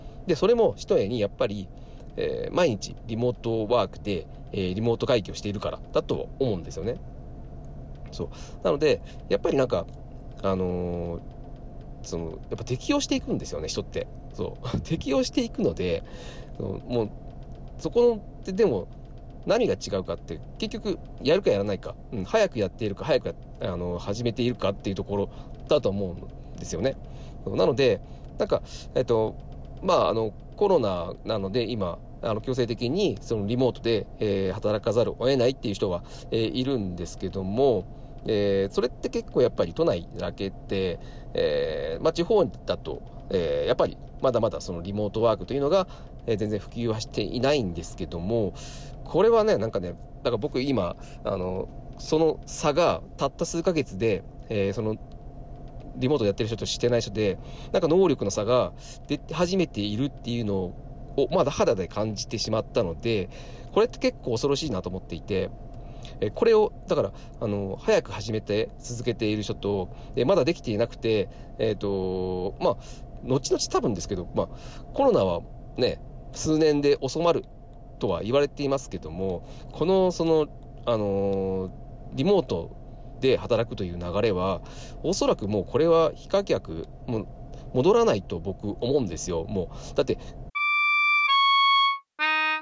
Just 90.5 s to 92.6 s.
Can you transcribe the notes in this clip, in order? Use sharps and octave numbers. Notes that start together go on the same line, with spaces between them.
D6
C#6
D#4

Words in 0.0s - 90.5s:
で、それも一重にやっぱり、えー、毎日リモートワークで、えー、リモート会議をしているからだと思うんですよね。そう。なので、やっぱりなんか、あのー、その、やっぱ適応していくんですよね、人って。そう。適応していくので、もう、そこの、でも、何が違うかって、結局、やるかやらないか、うん、早くやっているか、早くあの、始めているかっていうところだと思うんですよね。なので、なんか、えっと、まあ、あの、コロナなので今、あの、強制的に、そのリモートで、えー、働かざるを得ないっていう人は、えー、いるんですけども、えー、それって結構やっぱり都内だけって、えー、まあ、地方だと、えー、やっぱりまだまだそのリモートワークというのが、えー、全然普及はしていないんですけども、これはね、なんかね、だから僕今、あの、その差がたった数ヶ月で、えー、そのリモートやってる人としてない人で、なんか能力の差が出始めているっていうのを、まだ肌で感じてしまったので、これって結構恐ろしいなと思っていて、えこれを、だから、あの、早く始めて続けている人と、えまだできていなくて、えっ、ー、と、まあ、後々多分ですけど、まあ、コロナはね、数年で収まるとは言われていますけども、この、その、あのリモートで働くという流れは、おそらくもうこれは非可逆、もう戻らないと僕思うんですよ。もう、だって、